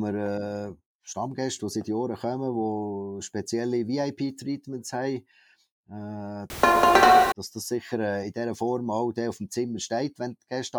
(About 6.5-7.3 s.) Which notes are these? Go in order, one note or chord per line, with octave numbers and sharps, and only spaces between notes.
F4
F4
G4
F#4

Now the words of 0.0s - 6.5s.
wir, äh, Stammgäste, die seit Jahren kommen, die spezielle VIP-Treatments haben, äh,